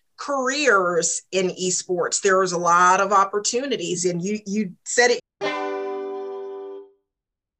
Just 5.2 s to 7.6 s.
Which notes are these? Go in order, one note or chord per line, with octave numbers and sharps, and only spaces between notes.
B3 D4 G4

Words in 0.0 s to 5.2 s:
careers in esports. There's a lot of opportunities and you you said it